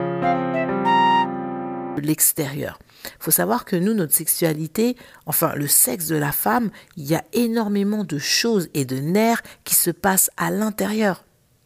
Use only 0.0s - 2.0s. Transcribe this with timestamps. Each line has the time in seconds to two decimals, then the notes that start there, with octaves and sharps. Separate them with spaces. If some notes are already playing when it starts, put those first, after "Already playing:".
Already playing: C#3 F3
0.22 C4 F5
0.54 E5
0.69 G3
0.85 A#5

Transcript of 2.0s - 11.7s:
l'extérieur. Faut savoir que nous, notre sexualité, enfin le sexe de la femme, il y a énormément de choses et de nerfs qui se passent à l'intérieur.